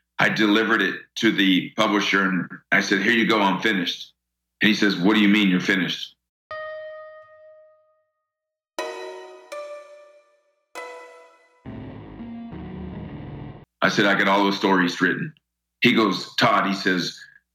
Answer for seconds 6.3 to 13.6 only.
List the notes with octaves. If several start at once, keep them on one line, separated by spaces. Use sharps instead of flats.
D#5
F#4 A#4 D#5 B5
D5
B4 E5
G1 C2 A2 C3
G#1
A#3
D1 D#2 F#3
C#2 A2 D#3 G#3
E1 A1 D3